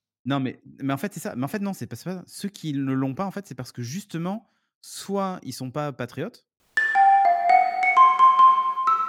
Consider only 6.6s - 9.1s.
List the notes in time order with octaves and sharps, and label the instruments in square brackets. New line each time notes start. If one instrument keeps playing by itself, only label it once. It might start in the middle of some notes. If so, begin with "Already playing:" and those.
[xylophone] A6
G5
F5
F#5
C#7
C6
C6
C6
E6